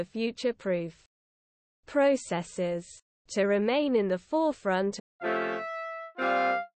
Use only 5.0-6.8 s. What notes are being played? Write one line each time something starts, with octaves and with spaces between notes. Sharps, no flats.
C3 F3 A3 C#4 F4 E5
A#2 G3 C4 F4 F5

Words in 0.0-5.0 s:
future-proof processes. To remain in the forefront